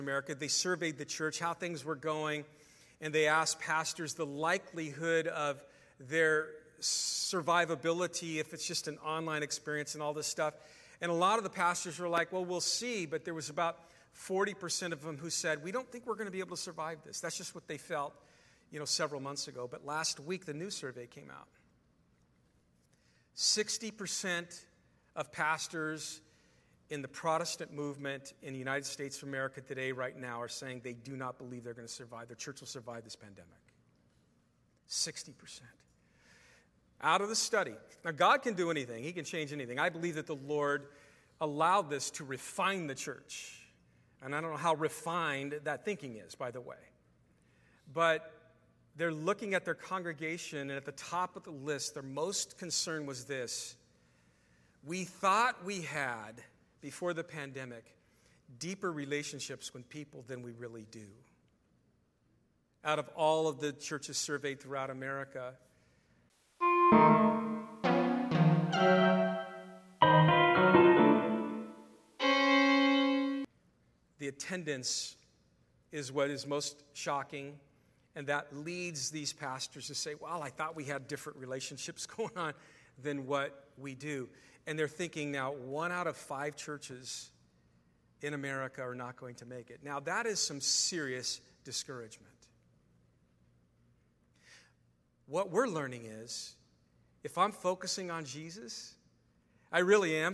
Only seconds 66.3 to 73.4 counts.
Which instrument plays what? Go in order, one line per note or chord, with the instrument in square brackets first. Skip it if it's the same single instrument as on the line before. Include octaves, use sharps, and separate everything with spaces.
[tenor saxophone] F4
[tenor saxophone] D#3 [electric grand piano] A3
[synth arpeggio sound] F3 B3 C#4
D#3 F3
[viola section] F#3 E5 G5 [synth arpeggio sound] F5 F6
[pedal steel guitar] D#3 C5 D#5 B5
F4 B4
F#3 D#4 F#4 F6
D#4 F4 B4 A5
A3 D4 E4 A4 B4
[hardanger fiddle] C#4 C5